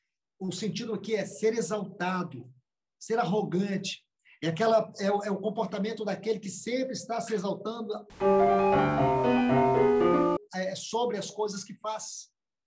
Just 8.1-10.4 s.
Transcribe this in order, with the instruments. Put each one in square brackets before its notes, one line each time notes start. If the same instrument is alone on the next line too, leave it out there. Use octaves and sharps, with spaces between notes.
[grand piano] G3 [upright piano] G#5
[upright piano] F5
[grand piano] G3 [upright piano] G5
[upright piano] G#5
[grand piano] D2
[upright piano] G5
[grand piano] C3 [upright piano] F5
[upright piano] D#5
[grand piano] B3
[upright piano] G5
[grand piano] C3
[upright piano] F5
[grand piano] B3 [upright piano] G#4
[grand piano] F3
[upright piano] D4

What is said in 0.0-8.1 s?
O sentido aqui é ser exaltado, ser arrogante. É, aquela, é, é o comportamento daquele que sempre está se exaltando